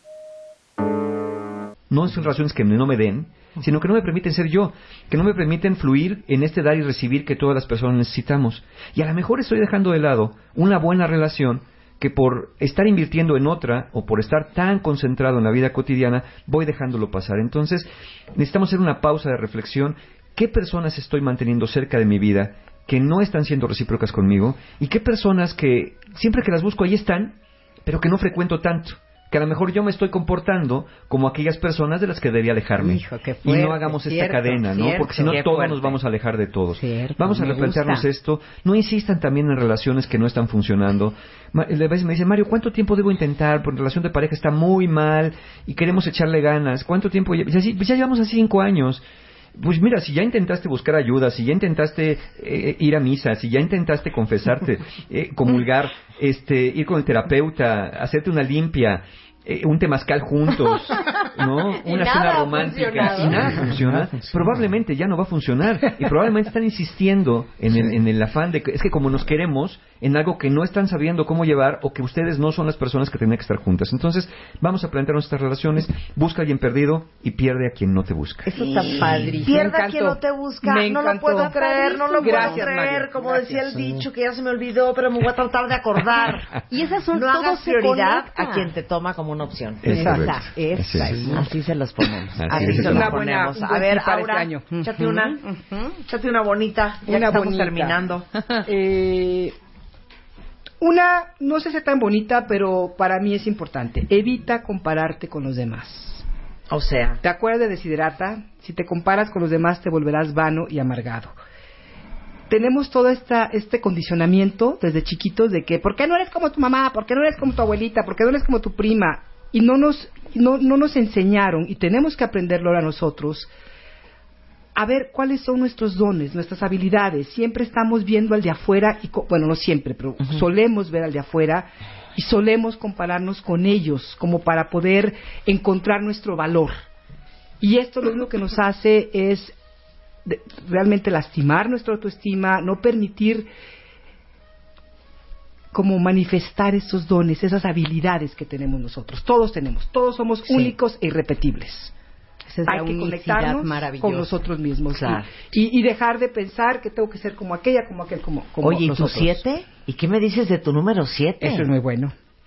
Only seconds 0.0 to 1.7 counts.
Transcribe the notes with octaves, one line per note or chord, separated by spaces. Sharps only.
D#5
G#2 D4 A4
A#3